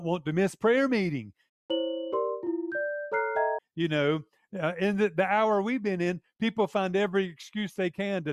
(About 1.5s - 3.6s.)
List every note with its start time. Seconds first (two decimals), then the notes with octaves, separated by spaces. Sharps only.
1.70 E4 C5 C#5 F#7
2.12 G4 A#4 D5 C6
2.43 E4 F4
2.72 D5 G6
3.12 A4 C#5 A#5 F6 F#6 C7
3.35 A4 D#5 E5 G5 A#5 G#6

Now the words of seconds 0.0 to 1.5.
want to miss prayer meeting.